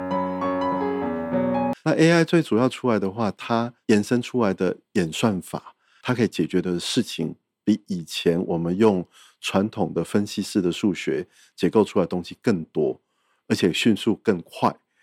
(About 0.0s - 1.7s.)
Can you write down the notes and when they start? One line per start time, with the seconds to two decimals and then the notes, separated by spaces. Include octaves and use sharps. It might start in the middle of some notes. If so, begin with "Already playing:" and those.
Already playing: F#2
0.11 F#3 B5
0.41 F#2 C#6
0.61 B5
0.72 F#3
0.81 G#4
1.02 E2
1.32 B2 F#3
1.54 G#5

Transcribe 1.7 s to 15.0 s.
那 AI 最主要出来的话，它衍生出来的演算法，它可以解决的事情 比以前我们用传统的分析式的数学解构出来的东西更多，而且迅速更快。